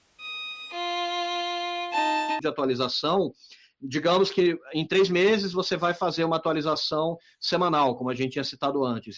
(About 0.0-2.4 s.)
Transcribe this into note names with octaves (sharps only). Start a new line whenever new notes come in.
D#6
F4
D#4 A5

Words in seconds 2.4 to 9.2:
de atualização, digamos que em três meses você vai fazer uma atualização semanal, como a gente tinha citado antes.